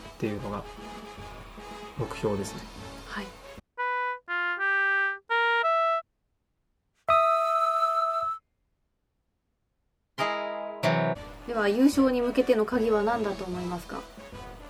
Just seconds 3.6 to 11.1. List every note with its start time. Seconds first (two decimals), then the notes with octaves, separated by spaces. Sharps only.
3.79 B4
4.29 F4
4.60 G4
5.31 A#4
5.64 E5
7.09 E5 D#6 E6
10.18 G#3 E4 G#4 A#4 C6
10.83 C3 E3 F#3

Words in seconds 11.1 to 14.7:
では優勝に向けての鍵は何だと思いますか？